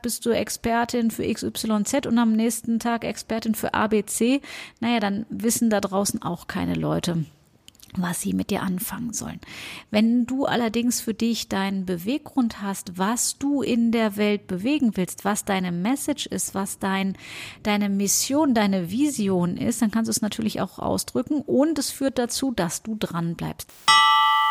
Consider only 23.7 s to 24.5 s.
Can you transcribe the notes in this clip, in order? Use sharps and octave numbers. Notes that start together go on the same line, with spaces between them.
A5 D6 E6 B6 F#7 G7